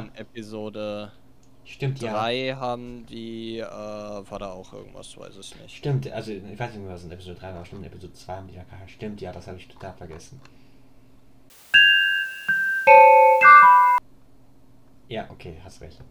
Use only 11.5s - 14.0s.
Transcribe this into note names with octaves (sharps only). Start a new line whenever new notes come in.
G6 G#6 E7 F7
G6
C5 C#5 A5 C#7 D#7 E7
D6 F#6 G6 C7 E7
B5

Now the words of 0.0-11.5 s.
in Episode Stimmt, ja. 3 haben die, äh, war da auch irgendwas, weiß es nicht. Stimmt, also ich weiß nicht mehr, was in Episode 3 war, stimmt, in Episode 2 haben die da geheiratet. Stimmt, ja, das habe ich total vergessen.